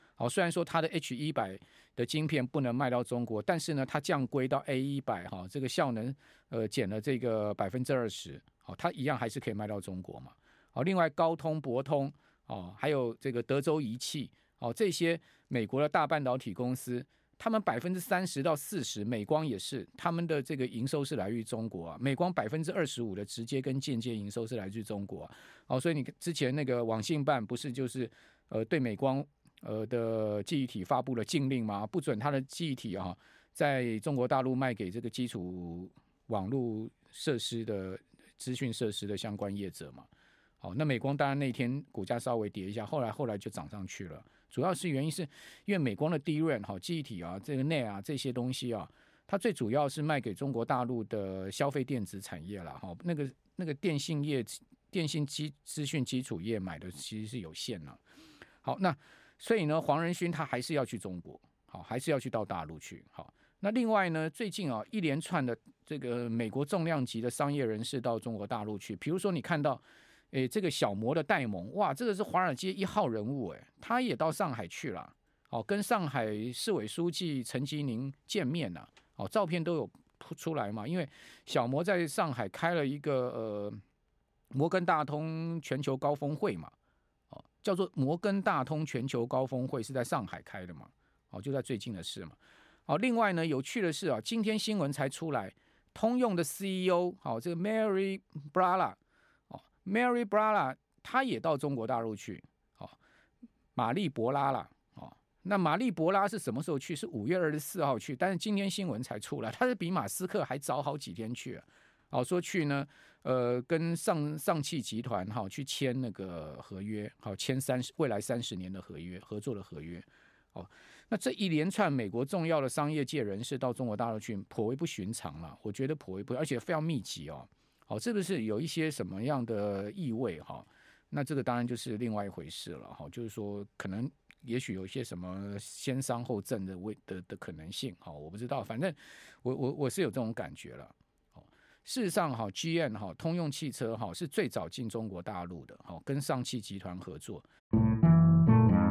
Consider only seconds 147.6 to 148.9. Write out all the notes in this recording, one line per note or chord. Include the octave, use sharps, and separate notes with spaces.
C2 A2
F#1 E3
F#1 A#2 A3
F2 G#2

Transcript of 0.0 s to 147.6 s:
好，虽然说它的 H 一百 的晶片不能卖到中国，但是呢，它降规到 A 一百哈，这个效能 呃减了这个百分之二十，好，它一样还是可以卖到中国嘛。好，另外高通、博通哦，还有这个德州仪器哦，这些美国的大半导体公司。他们百分之三十到四十，美光也是，他们的这个营收是来自于中国啊。美光百分之二十五的直接跟间接营收是来自中国啊。哦，所以你之前那个网信办不是就是呃对美光呃的记忆体发布了禁令吗？不准他的记忆体啊在中国大陆卖给这个基础网络设施的资讯设施的相关业者嘛。好，那美光当然那天股价稍微跌一下，后来后来就涨上去了。主要是原因是 因为美光的 DRAM 好记忆体啊，这个 NAND 啊这些东西啊，它最主要是卖给中国大陆的消费电子产业了哈。那个那个电信业、电信基资讯基础业买的其实是有限了。好，那所以呢，黄仁勋他还是要去中国，好，还是要去到大陆去。好，那另外呢，最近啊一连串的这个美国重量级的商业人士到中国大陆去，比如说你看到。诶，这个小摩的戴蒙，哇，这个是华尔街一号人物，诶，他也到上海去了，哦，跟上海市委书记陈吉宁见面了，哦，照片都有铺出来嘛，因为小摩在上海开了一个呃摩根大通全球高峰会嘛，叫做摩根大通全球高峰会是在上海开的嘛，哦，就在最近的事嘛，哦，另外呢，有趣的是啊，今天新闻才出来，通用的 CEO，好，这个 Mary Brala，Mary Brala 他也到中国大陆去，哦，玛丽博拉啦，哦，那玛丽博拉是什么时候去？是五月二十四号去，但是今天新闻才出来，他是比马斯克还早好几天去，哦，说去呢，呃，跟上上汽集团哈、去签那个合约，好、哦、签三十未来三十年的合约合作的合约，哦，那这一连串美国重要的商业界人士到中国大陆去，颇为不寻常了，我觉得颇为不，而且非常密集哦。好，是不是有一些什么样的意味哈？那这个当然就是另外一回事了哈。就是说，可能也许有一些什么先伤后震的位的的可能性，好，我不知道，反正我我我是有这种感觉了。事实上，哈，GM 哈，通用汽车哈是最早进中国大陆的，哈，跟上汽集团合作，